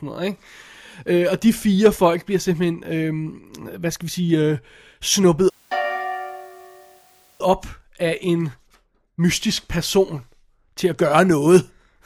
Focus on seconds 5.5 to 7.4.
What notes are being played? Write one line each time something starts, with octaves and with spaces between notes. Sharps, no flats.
F#4 D5 F5 D6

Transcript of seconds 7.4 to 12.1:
op af en mystisk person til at gøre noget.